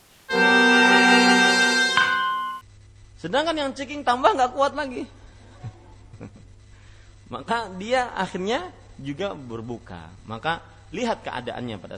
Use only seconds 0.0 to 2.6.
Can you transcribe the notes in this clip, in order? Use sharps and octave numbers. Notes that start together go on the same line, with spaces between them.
F#3 B3 G4 A#4 C5 A5
C6 F#6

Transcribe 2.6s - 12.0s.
Sedangkan yang ceking tambah nggak kuat lagi. Maka dia akhirnya juga berbuka. Maka lihat keadaannya pada